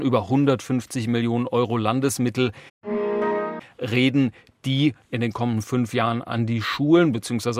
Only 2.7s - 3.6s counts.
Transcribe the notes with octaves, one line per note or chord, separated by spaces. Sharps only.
F3 G#3 A#3
D#4